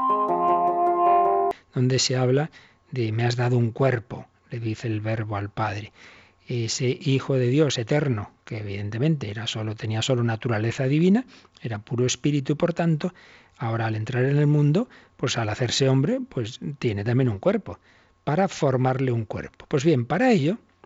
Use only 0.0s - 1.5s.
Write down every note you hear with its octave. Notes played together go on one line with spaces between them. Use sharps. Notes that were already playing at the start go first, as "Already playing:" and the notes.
Already playing: C4 B5
G#3
F3
F3
F3
F4
G3
G3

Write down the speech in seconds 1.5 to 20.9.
donde se habla de me has dado un cuerpo, le dice el verbo al Padre. Ese Hijo de Dios eterno, que evidentemente era solo, tenía solo naturaleza divina, era puro espíritu, por tanto, ahora al entrar en el mundo, pues al hacerse hombre, pues tiene también un cuerpo, para formarle un cuerpo. Pues bien, para ello,